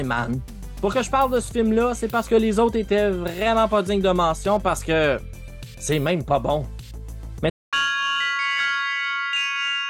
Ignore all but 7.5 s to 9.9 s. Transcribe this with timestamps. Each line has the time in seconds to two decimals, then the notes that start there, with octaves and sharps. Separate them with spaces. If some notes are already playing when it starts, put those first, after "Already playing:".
7.73 C#6 F6 G#6 F7 F#7
8.17 B6 F#7
8.39 C#7
8.57 F6 G#6 B6 C#7
9.33 D#7 F7